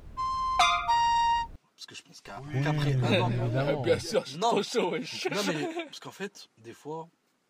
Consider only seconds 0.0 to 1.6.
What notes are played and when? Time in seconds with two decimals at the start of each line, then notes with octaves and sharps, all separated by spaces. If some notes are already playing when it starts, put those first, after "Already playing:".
0.17 C6
0.59 F5 D6 D#6
0.88 A#5